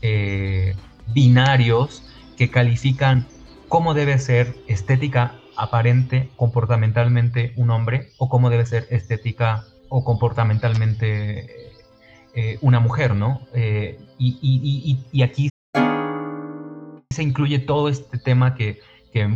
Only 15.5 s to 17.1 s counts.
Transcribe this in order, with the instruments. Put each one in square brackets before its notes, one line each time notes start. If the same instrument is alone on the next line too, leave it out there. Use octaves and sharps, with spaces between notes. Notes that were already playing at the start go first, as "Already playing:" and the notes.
[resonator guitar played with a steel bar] D#3 B3 D4 G#4 C#5 F5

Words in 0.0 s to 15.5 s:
eh, binarios que califican cómo debe ser estética aparente comportamentalmente un hombre o cómo debe ser estética o comportamentalmente una mujer, ¿no? y aquí